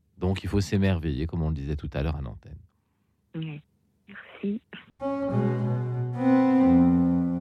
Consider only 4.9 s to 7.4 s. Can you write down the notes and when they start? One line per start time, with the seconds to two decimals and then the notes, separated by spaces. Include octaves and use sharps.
5.01 C#4
5.31 B2 G#3
5.64 B2
6.16 B3 C4
6.66 F2